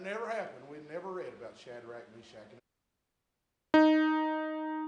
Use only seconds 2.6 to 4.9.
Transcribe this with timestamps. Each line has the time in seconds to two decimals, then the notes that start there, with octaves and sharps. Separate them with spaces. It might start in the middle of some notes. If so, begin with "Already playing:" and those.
3.74 D#4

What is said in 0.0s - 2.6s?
never happened, we'd never read about Shadrach, Meshach, and